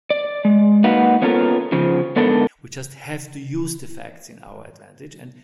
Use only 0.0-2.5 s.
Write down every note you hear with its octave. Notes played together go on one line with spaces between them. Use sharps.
D5
G#3
A#3 D#4 F#4 B4 F5 F#5
B3 C#4 F4 A4 A#4
C#3 F3
G#2 D3 B3 D4 A4 A#4